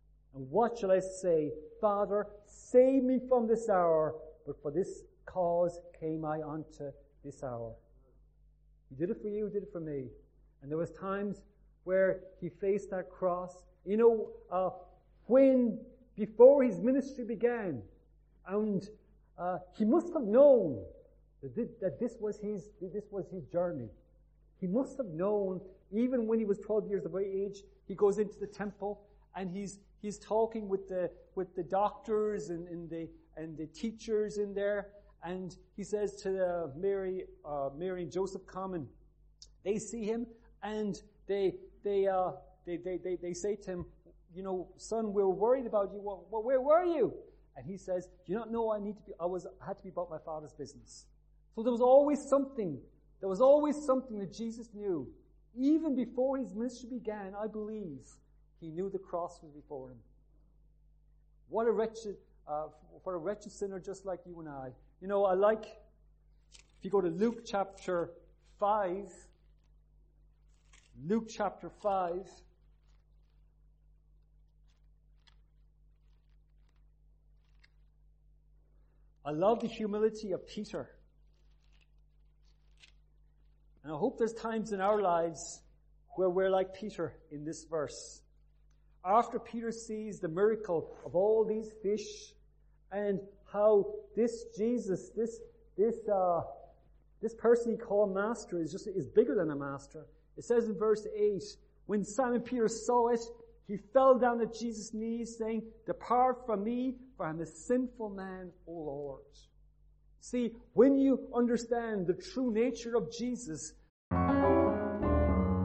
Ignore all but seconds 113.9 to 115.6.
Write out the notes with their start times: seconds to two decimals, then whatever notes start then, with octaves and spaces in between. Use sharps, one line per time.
114.11 F2 F#5 C#6
114.28 C#4
114.41 E4 F#4 G4 C#5 D5
114.67 G#3
115.01 D#1 D4 C6
115.28 F#2